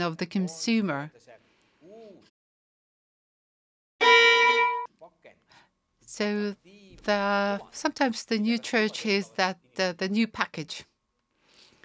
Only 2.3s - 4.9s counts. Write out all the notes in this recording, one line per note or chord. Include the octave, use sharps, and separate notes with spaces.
A#4 B5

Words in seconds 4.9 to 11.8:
So the, sometimes the new church is that uh, the new package